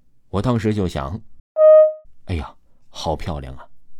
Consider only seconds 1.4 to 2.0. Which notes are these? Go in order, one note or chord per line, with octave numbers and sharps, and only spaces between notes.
D#5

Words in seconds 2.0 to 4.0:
哎呀，好漂亮啊！